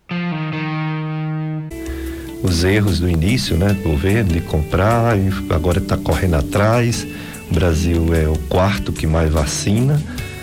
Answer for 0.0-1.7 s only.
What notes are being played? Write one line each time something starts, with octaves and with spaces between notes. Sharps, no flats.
F3
D#3
D#3